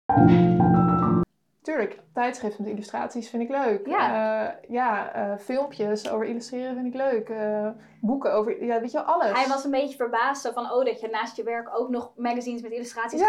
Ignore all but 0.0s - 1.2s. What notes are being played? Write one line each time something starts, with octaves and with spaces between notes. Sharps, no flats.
G5
B1 A2 F3 F5
B1 A2 F3 G5
E6
E6
A2 F3 D6